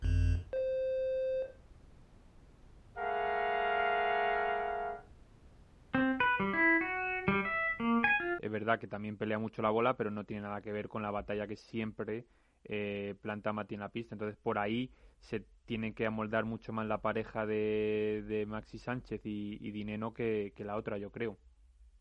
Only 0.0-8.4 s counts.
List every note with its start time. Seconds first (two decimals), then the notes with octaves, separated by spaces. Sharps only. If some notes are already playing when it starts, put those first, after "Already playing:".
0.02 G1 F2
0.53 C5
2.98 G3 A3 G#4 A#4 F5 F#5
5.95 C4
6.20 B4
6.40 G3
6.54 E4
6.81 F#4
7.28 G3
7.45 E5
7.80 A#3
8.04 G#5
8.20 F4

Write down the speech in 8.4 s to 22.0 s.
Es verdad que también pelea mucho la bola, pero no tiene nada que ver con la batalla que siempre eh, planta Mati en la pista. Entonces, por ahí se tiene que amoldar mucho más la pareja de, Maxi Sánchez y, y Dineno que, que, la otra, yo creo.